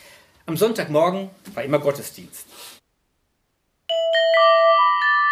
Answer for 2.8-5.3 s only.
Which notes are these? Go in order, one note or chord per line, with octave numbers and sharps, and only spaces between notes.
E5 F#7
A#6 G7
D6 B6
B5
A6